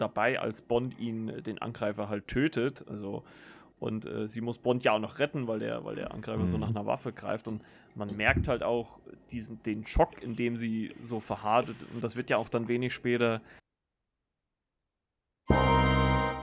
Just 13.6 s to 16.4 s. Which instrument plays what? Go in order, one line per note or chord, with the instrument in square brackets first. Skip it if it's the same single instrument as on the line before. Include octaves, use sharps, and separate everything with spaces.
[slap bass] C2 [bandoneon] B3 C4 D#4 [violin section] A#4 A#5 C6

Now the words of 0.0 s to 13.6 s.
dabei, als Bond ihn, äh, den Angreifer halt tötet. Also und äh, sie muss Bond ja auch noch retten, weil der, weil der Angreifer mhm. so nach einer Waffe greift. Und man merkt halt auch diesen, den Schock, in dem sie so verharrt. Und das wird ja auch dann wenig später